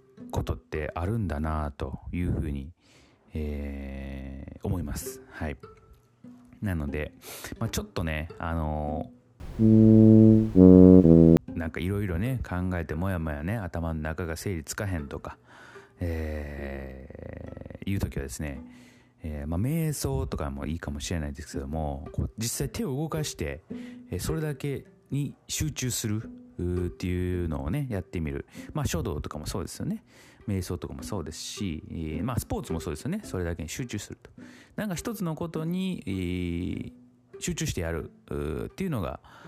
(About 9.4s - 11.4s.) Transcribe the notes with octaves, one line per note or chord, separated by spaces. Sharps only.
A2
F#2
E2